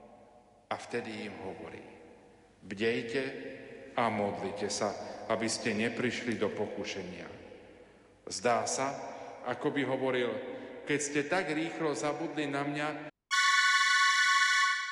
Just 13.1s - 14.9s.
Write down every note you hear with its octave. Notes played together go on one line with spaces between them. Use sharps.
C#6 F#6 A6 B6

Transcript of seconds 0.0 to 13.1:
A vtedy im hovorí, Bdejte a modlite sa, aby ste neprišli do pokušenia. Zdá sa, ako by hovoril, keď ste tak rýchlo zabudli na mňa,